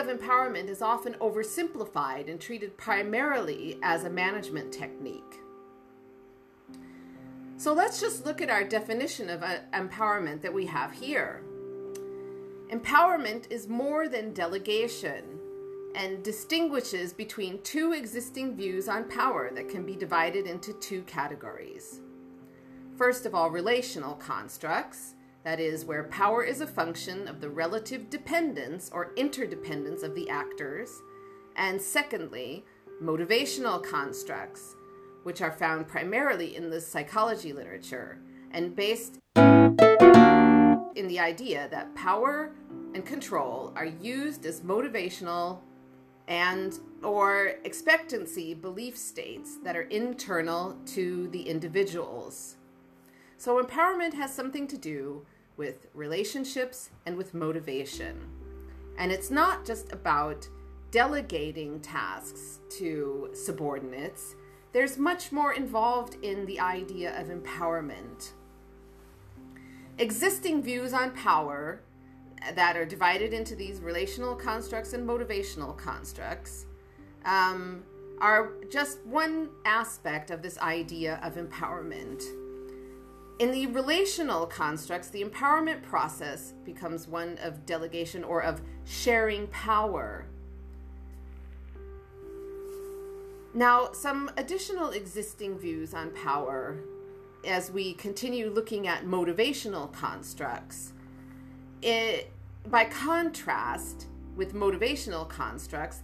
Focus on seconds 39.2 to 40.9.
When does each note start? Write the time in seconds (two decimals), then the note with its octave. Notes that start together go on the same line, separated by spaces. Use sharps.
39.36 A2 B3 C#4
39.79 A4 E5
40.00 B3 F4 F#4 F5
40.14 D#2 A#3 D4